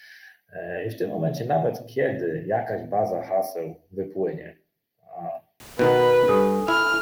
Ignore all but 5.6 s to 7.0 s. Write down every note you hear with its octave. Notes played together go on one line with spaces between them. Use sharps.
B2 D#3 B3 B4
G2 A4 G#5 D#6
E4 F6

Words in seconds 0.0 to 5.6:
E, I w tym momencie, nawet kiedy jakaś baza haseł wypłynie, a